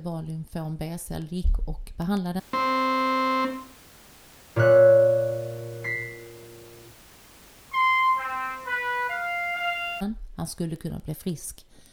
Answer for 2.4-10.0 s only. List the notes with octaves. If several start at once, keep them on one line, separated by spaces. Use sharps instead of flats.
C4
A#2 C#5 E5 F#6
B6 C7
C6
C4
B4
F5
F5